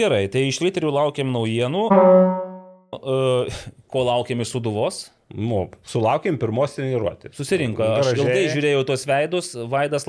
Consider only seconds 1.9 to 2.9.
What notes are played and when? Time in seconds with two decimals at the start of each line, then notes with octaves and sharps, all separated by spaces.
1.91 G3
1.95 F#3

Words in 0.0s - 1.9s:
gerai, tai iš riterių laukiam naujienų,